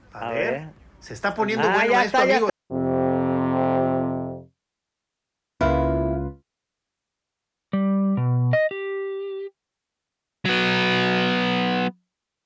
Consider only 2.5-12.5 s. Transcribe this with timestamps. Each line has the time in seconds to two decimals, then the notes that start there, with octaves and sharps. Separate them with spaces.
2.72 F2 C3
5.61 C#2 A#3 E4 F4 B4
7.73 G3
8.17 B2
8.53 D#5
8.71 G4
10.45 F#3 B3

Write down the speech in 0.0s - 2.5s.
A, A ver, ver. se está poniendo ah, bueno ya esto, está, ya amigos.